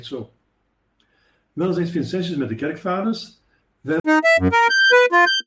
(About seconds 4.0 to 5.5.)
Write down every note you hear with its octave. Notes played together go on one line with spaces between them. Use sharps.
D#4
E5
F#2
A#4
G6
B4
F4
G6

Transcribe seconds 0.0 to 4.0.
zo. Wel zegt Vincentius met de kerkvaders, wij